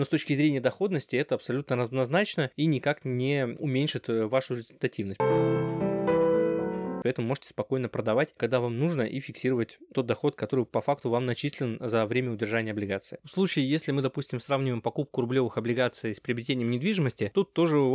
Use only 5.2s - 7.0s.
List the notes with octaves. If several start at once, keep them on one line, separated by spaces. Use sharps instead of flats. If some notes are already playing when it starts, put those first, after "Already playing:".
Already playing: C3 G3 A4 C5
E3
E3
G3
E3 B4
A3
F#3
C4